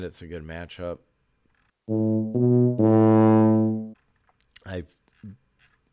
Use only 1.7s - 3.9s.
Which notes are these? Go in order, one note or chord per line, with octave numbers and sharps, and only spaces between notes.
A2
B2
A2